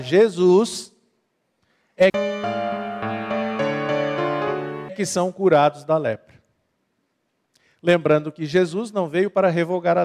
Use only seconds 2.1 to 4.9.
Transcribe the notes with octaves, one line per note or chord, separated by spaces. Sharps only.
G#3 D5
A2 F5
G#3
A2
A3 D5
D3 C#5
D3 D5
D3 F4
G#4
D3 F#4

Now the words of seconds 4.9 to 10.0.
que são curados da lepra. Lembrando que Jesus não veio para revogar a